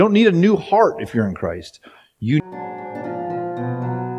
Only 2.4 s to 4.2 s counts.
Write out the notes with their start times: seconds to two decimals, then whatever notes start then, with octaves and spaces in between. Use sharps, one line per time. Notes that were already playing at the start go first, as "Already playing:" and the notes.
Already playing: F#3
2.52 G#2 D4
2.78 G#2
2.95 D4
3.04 F3 F4
3.30 F3
3.57 B2
3.82 F#3